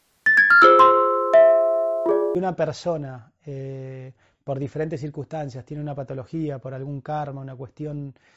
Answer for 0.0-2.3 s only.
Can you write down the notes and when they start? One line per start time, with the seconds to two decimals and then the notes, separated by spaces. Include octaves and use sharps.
0.26 A6
0.37 G#6
0.50 F6
0.62 F4 G#4 C5 E6
0.79 C6
1.34 E5
2.06 F4 G#4 D5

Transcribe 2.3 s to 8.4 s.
una persona eh, por diferentes circunstancias, tiene una patología, por algún karma, una cuestión